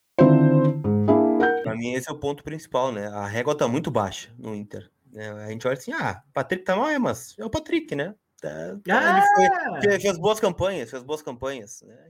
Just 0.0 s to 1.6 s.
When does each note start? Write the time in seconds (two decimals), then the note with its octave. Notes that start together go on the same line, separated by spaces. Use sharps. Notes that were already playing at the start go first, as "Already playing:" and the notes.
0.19 D3 D#3 C4 E4 F4 C5
0.84 G#2
1.08 A#3 D4 E4 G#4
1.40 A#4 F#5 G6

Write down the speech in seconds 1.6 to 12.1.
Para mim, esse é o ponto principal, né? A régua tá muito baixa no Inter. Né? A gente olha assim, ah, o Patrick tá mal, é, mas é o Patrick, né? Tá, ah! Ele foi, fez boas campanhas, fez boas campanhas. Né?